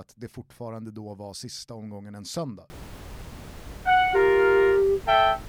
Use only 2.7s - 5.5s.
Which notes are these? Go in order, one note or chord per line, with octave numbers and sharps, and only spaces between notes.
F#5
F4 G4 A#4
A4 E5 G5